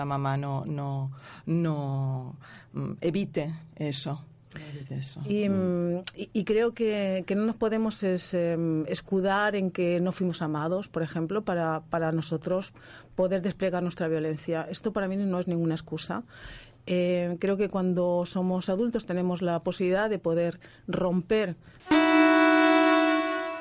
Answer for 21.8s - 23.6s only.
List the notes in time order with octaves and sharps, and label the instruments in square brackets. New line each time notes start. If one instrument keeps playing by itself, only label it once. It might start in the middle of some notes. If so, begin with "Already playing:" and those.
[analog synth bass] D#4 [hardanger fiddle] E4 [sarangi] F#4